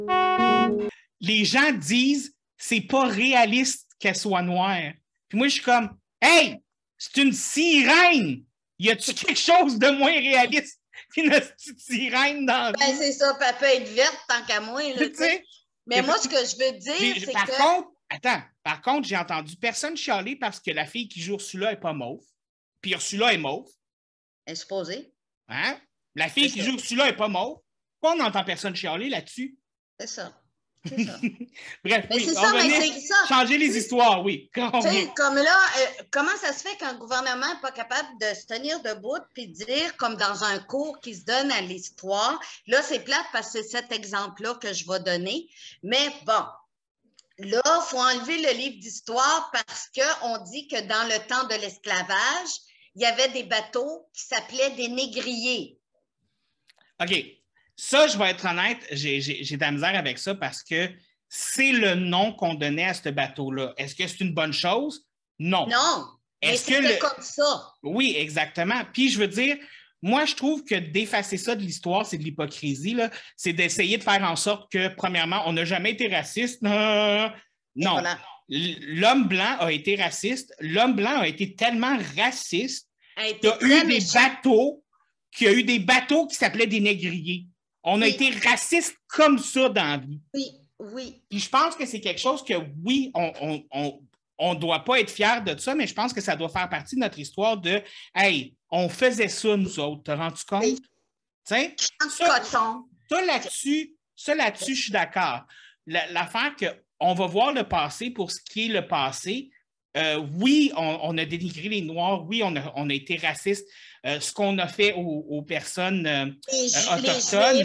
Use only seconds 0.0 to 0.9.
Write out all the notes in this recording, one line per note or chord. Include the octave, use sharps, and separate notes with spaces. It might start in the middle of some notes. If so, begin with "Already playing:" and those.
Already playing: G#3
F#4
A#3 F#4
G#3
A#3
G#3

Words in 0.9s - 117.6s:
Les gens disent c'est pas réaliste qu'elle soit noire. Puis moi, je suis comme Hey, c'est une sirène! Y a-tu quelque chose de moins réaliste qu'une petite sirène dans Ben, c'est ça, peut être verte tant qu'à moi, là? Mais moi, ce que je veux dire, c'est par que. contre, attends, par contre, j'ai entendu personne chialer parce que la fille qui joue Ursula n'est pas mauve. Puis Ursula est mauve. Elle est supposée. Hein? La fille qui ça. joue Ursula n'est pas mauve. Pourquoi on n'entend personne chialer là-dessus? C'est ça. Ça. Bref, Mais oui, c'est on ça, mais revenait- c'est ça. changer les histoires, oui. Comme là, euh, comment ça se fait qu'un gouvernement n'est pas capable de se tenir debout puis dire, comme dans un cours qui se donne à l'histoire, là, c'est plate parce que c'est cet exemple-là que je vais donner, mais bon, là, il faut enlever le livre d'histoire parce qu'on dit que dans le temps de l'esclavage, il y avait des bateaux qui s'appelaient des négriers. OK. Ça, je vais être honnête, j'ai de la misère avec ça parce que c'est le nom qu'on donnait à ce bateau-là. Est-ce que c'est une bonne chose? Non. Non, Est-ce que le- comme ça. Oui, exactement. Puis je veux dire, moi, je trouve que d'effacer ça de l'histoire, c'est de l'hypocrisie. là. C'est d'essayer de faire en sorte que, premièrement, on n'a jamais été raciste. Non. Voilà. L'homme blanc a été raciste. L'homme blanc a été tellement raciste qu'il y a eu des bateaux, qu'il y a eu des bateaux qui s'appelaient des négriers. On a Oui. été raciste comme ça dans la vie. Oui, oui. Puis je pense que c'est quelque chose que, oui, on on, on, on doit pas être fier de ça, mais je pense que ça doit faire partie de notre histoire de Hey, on faisait ça, nous autres. T'as rendu compte? Oui. Tiens, En Ça- là-dessus, ça là-dessus, je suis d'accord. La- L'affaire qu'on va voir le passé pour ce qui est le passé. euh, oui, on, on a dénigré les Noirs. Oui, on a, on a été raciste. Euh, ce qu'on a fait aux, aux personnes, euh, Les, Euh, les autochtones.